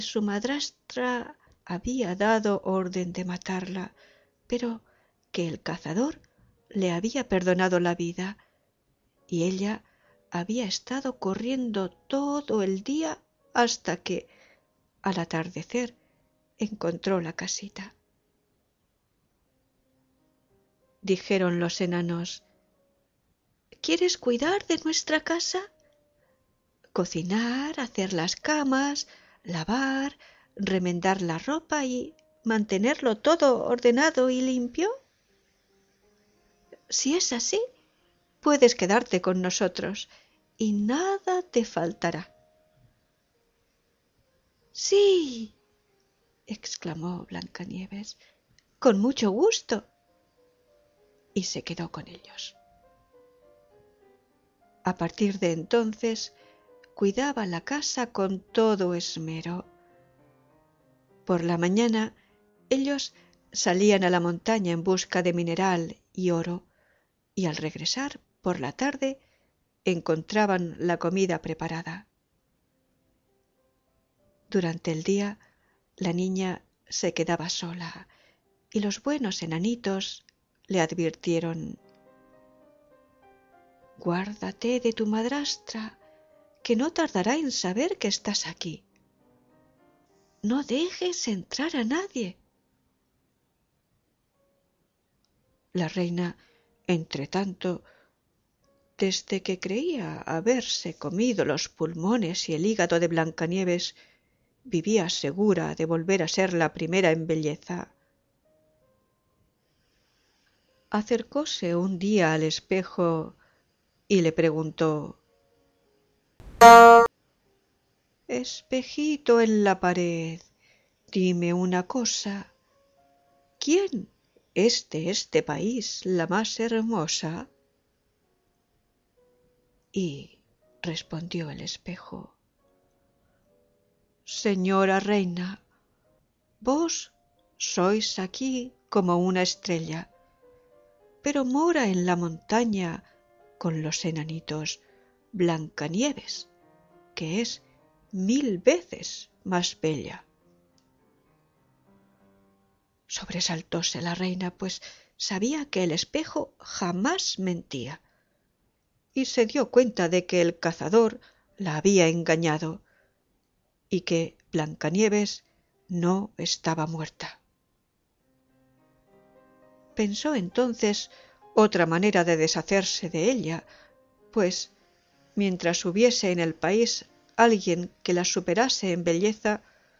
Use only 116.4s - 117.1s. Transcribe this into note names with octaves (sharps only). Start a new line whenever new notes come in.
A#3